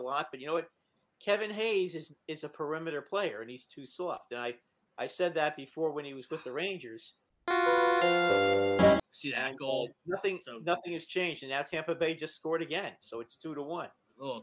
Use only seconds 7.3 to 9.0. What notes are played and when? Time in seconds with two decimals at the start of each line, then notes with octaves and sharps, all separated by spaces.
7.48 F4 F#4
7.66 B4
8.02 F3 F5
8.29 G2
8.79 G3 C#4 E4 D#5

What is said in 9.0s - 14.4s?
See that And, uh, goal, nothing, So- nothing has changed, and now Tampa Bay just scored again, so it's two to one. little